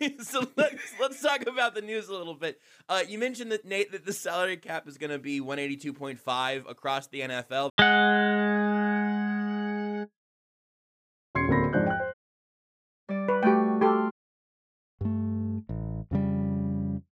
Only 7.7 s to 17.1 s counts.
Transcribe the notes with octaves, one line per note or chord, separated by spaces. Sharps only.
G#3 F#5
E1 C#4 C6 G#6 C7 C#7
D1 D3 A#3 C4 B5 A#6
F2 G#2 D4 C5 F#6 G6
G5 F#6
C5
G3 D5
B4
A3 F#4 G4 G5
G4 A4 C6 D6 F6
G2 A3
A1
F2 C#3 G3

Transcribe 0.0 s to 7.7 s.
so let's let's talk about the news a little bit. Uh, you mentioned that Nate that the salary cap is going to be one eighty two point five across the NFL.